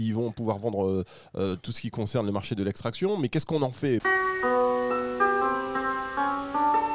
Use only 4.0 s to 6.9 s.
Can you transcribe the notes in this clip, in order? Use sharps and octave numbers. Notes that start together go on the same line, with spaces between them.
F#4
B3
E6
G4
C4
C4
C#4
D4
A4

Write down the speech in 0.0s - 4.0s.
ils vont pouvoir vendre tout ce qui concerne le marché de l'extraction, mais qu'est-ce qu'on en fait?